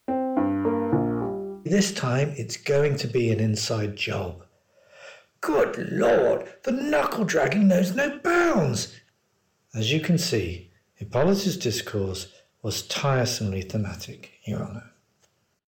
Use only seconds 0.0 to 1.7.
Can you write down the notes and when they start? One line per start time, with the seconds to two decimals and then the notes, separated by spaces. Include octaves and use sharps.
0.08 C4
0.37 G2
0.65 A#3
0.92 A#1
1.21 G3